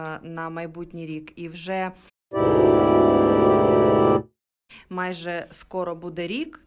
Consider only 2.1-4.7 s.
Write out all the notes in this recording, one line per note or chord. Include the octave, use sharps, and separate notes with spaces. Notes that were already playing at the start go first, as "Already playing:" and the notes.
D2 G#2 B2 E4 G4 D5